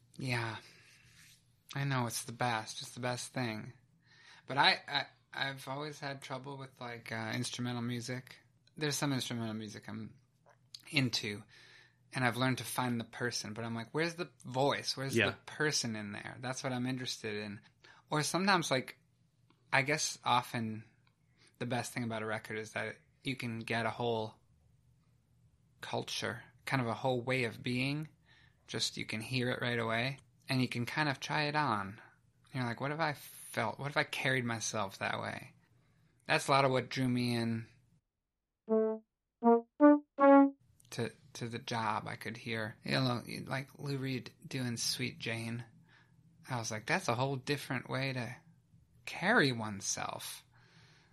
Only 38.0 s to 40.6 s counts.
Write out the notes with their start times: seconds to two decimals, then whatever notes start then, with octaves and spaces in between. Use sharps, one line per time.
38.68 A3
39.43 A#3
39.80 D4
40.18 C#4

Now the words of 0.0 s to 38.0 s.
Yeah. I know it's the best. It's the best thing. But I, I I've always had trouble with like uh, instrumental music. There's some instrumental music I'm into, and I've learned to find the person. But I'm like, where's the voice? Where's Yeah. the person in there? That's what I'm interested in. Or sometimes, like, I guess often the best thing about a record is that you can get a whole culture, kind of a whole way of being. Just you can hear it right away, and you can kind of try it on. You're like, what if I felt? What if I carried myself that way? That's a lot of what drew me in